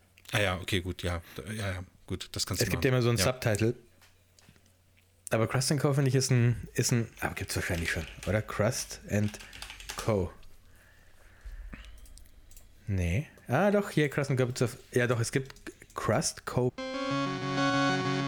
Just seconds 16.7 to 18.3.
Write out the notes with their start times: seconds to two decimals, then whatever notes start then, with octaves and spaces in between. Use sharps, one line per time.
16.78 C4
16.94 C#4
17.10 C#3
17.26 F#3
17.42 C#3
17.57 C#4 F#5
17.73 C#3
17.89 F#3
18.05 C#3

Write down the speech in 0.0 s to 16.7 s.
ah ja, okay, gut, ja, ja, ja, gut, das kannst Es du gibt ja immer so einen ja. Subtitle. Aber Crust Co. finde ich ist ein, ist ein, aber gibt es wahrscheinlich schon, oder? Crust and Co. Nee. Ah, doch, hier Crust Co. Pizza. Ja, doch, es gibt Crust Co.